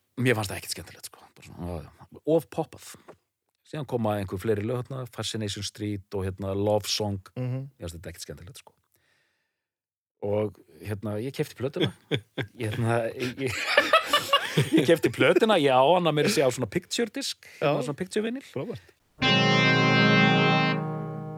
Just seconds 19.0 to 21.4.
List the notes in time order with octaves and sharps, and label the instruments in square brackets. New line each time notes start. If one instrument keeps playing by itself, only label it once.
[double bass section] B2 F#3 G#3 [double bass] D#3 [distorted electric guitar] C4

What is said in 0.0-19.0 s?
mér fannst það ekkert skemmtilegt sko. Of poppað síðan koma einhver fleiri lög hérna, Fascination Street og hérna Love Song. Mhm. ég finnst þetta ekkert skemmtilegt sko. Og hérna, ég kefti plötuna. Ég, hérna, ég, ég, ég kefti plötuna ég á hana mér að segja á svona picture disk hérna, svona picture vinyl. Frábært.